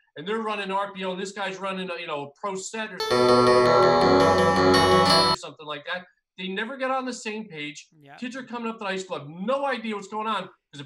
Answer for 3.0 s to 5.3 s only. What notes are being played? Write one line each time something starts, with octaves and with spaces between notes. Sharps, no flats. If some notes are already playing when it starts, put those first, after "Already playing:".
Already playing: A4
B2
B2
B2
E2
E2
F#2
E3
E3
F#2
E3 F#4
E3
D4
E4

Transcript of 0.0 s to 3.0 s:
and they're running RPO, and this guy's running, a, you know, a pro set or